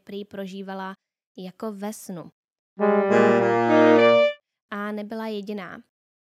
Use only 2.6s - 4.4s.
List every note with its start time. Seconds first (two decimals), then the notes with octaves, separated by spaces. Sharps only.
2.80 G3 G#3
3.09 A#2 G#3
3.39 A#2 A#3
3.69 D#4
3.98 D5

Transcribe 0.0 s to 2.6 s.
prý prožívala jako ve snu.